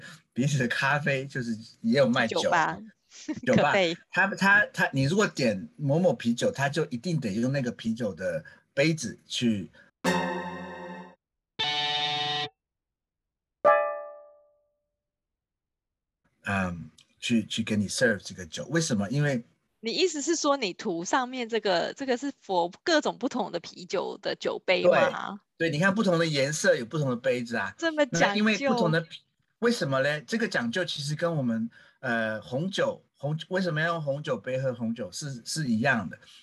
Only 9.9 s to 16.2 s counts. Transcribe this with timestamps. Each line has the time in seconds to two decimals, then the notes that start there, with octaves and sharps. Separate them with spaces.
10.04 F2 F#3 C5 A5 A#5 A#6
11.60 A4 F#5
13.65 D5 E5 G#5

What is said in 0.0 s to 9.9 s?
比利时的咖啡就是也有卖酒，酒吧，酒吧，他他他，你如果点某某啤酒，他就一定得用那个啤酒的杯子去，